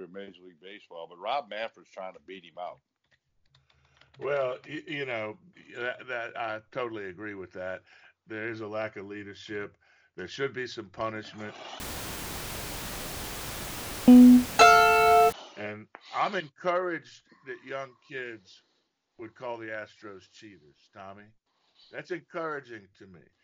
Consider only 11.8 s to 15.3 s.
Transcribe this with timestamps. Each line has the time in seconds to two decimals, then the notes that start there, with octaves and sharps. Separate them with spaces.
14.08 B3
14.59 A4 F5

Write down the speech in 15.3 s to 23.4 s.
And I'm encouraged that young kids would call the Astros cheaters, Tommy. That's encouraging to me.